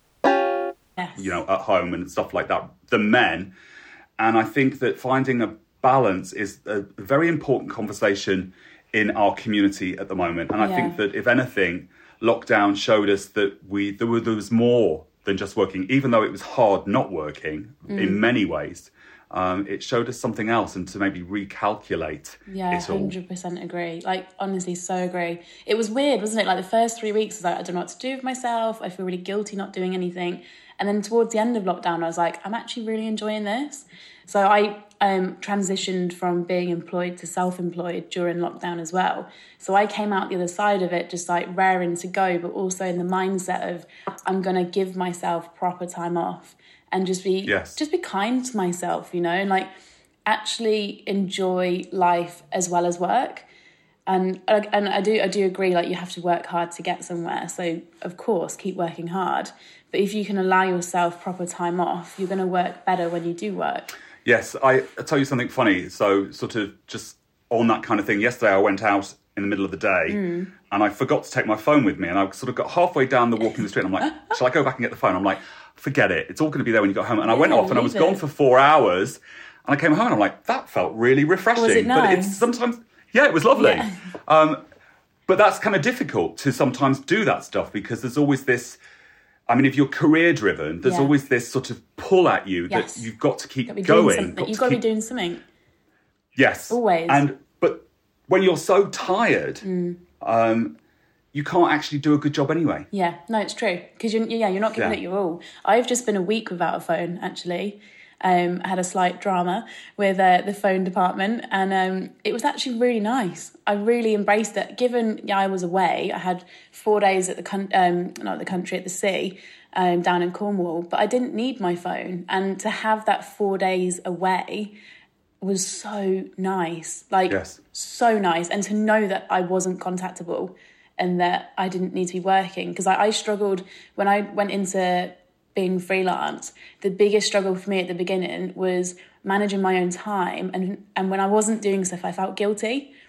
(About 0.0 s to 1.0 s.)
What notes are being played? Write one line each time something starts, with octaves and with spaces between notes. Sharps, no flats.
C#4 F4 G4